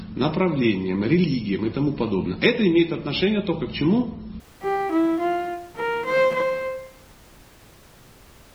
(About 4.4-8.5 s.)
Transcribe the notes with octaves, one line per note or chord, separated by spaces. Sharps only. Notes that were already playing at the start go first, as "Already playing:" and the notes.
G4
E4
F4
A#4
C5
C5